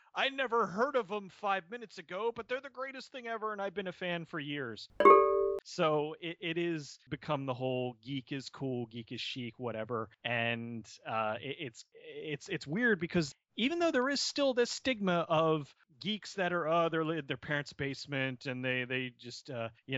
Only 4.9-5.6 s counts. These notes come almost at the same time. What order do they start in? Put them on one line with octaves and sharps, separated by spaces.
D5 G4 A4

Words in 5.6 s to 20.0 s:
So it, it is become the whole geek is cool, geek is chic, whatever, and uh, it, it's it's it's weird because even though there is still this stigma of geeks that are uh they're in their parents' basement and they they just uh you